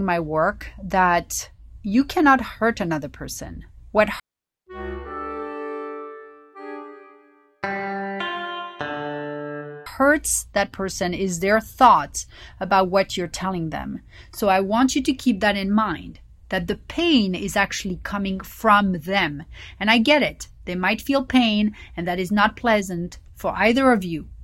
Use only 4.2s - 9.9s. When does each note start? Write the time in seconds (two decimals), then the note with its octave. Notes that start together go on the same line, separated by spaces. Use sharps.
4.70 C#2 F#4
5.04 D4 G4 A4
6.55 D4 G4 G#4
7.64 G3
8.20 F4
8.81 D3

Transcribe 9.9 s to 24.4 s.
hurts that person is their thoughts about what you're telling them. So I want you to keep that in mind that the pain is actually coming from them. And I get it. They might feel pain and that is not pleasant for either of you.